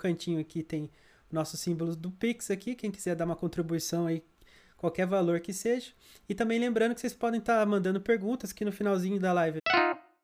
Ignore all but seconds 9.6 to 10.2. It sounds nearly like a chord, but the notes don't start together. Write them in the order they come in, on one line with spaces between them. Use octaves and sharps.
E5 F#5 F4 D#4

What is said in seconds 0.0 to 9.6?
cantinho aqui tem nossos símbolos do Pix aqui, quem quiser dar uma contribuição aí qualquer valor que seja. E também lembrando que vocês podem estar tá mandando perguntas, que no finalzinho da live